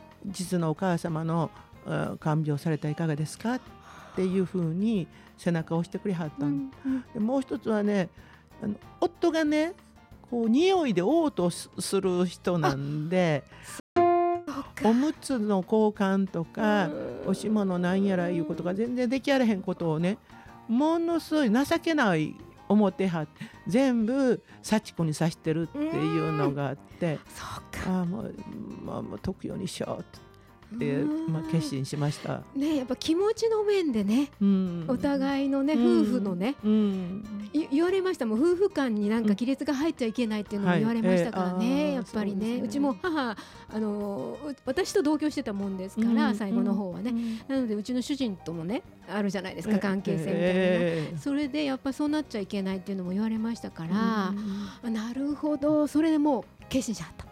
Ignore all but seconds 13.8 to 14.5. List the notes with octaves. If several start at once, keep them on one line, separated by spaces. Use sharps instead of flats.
F4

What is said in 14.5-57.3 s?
おむつの交換とかうん。おしものなんやらいうことが全然できやれへんことをねものすごい情けない思っては全部幸子にさしてるっていうのがあってああもう,、まあ、もう解くようにしようって、うんまあ、決心しました。ねやっぱ気持ちの面でねうん。お互いのねうん。夫婦のね言われましたもん。夫婦間になんか亀裂が入っちゃいけないっていうのもはい。言われましたからね、やっぱりね。そうちも母あのう私と同居してたもんですから、最後の方はね、なのでうちの主人ともねあるじゃないですか関係性みたいな、ええそれでやっぱそうなっちゃいけないっていうのも言われましたからなるほど。それでもう決心しはった。